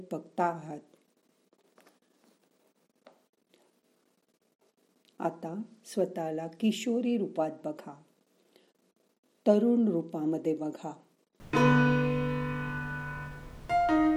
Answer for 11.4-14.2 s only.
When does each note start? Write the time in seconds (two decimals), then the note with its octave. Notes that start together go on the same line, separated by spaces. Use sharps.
11.53 D3 B3 B4
13.69 F5
13.89 D#4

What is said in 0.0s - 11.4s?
बघता आहात. आता स्वतःला किशोरी रूपात बघा. तरुण रूपामध्ये बघा.